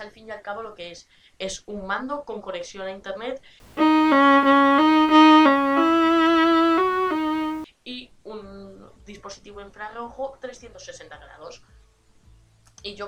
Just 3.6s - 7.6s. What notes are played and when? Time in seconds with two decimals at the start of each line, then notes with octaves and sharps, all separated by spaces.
3.78 D#4
4.12 C#4
4.45 C#4
4.78 D#4
5.11 D#4
5.45 C#4
5.77 E4
6.78 F#4
7.11 D#4